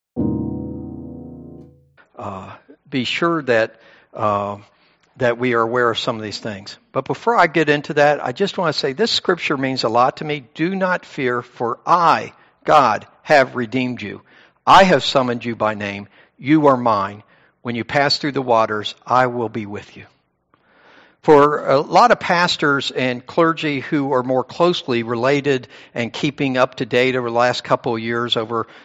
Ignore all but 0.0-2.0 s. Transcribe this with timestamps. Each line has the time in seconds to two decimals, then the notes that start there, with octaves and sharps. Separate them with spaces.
0.16 E2 A#2 C#3 G#3 D#4